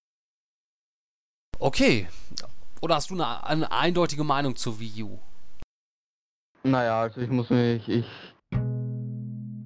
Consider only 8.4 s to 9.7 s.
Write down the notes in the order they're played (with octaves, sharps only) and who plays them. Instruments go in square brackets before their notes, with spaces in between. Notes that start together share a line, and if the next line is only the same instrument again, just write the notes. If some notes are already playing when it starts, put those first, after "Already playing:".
[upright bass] B2 G#3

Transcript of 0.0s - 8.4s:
Okay. Oder hast du eine, eine eindeutige Meinung zur Wii U? Naja, also ich muss mich, ich,